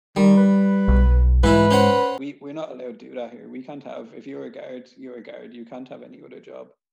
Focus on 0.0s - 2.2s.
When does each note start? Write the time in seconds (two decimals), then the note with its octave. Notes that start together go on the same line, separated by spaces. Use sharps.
0.16 D#3 G3
0.37 B4
0.88 B1
1.44 G#2 E3 E4 B4
1.71 C#4 C5 F#5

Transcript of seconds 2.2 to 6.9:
We we're not allowed to do that here. We can't have if you're a guard, you're a guard. You can't have any other job.